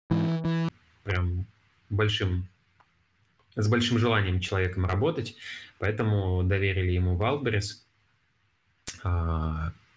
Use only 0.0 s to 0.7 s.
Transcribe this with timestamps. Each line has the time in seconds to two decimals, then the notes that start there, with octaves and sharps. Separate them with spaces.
0.11 G#2 E3
0.45 E3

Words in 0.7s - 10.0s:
прям большим, с большим желанием человеком работать, поэтому доверили ему. А,